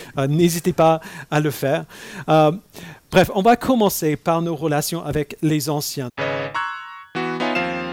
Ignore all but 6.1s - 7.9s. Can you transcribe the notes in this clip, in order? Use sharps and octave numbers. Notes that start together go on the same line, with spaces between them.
G#1 C#3 B4 C#5 D#5
A#5 C6 C#6 E6 F#6 G#6
E3 B3 F#4
B3 D#4 F4 C#5 E5 G#5
D#2 F3 C4 F5 E7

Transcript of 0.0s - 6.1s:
n'hésitez pas à le faire. bref, on va commencer par nos relations avec les anciens.